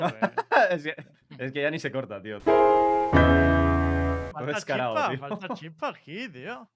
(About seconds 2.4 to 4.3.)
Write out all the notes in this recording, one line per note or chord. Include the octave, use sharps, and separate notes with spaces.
E4 G#4 A#4 C5
E2 C#3 E4 D#5 E5 G6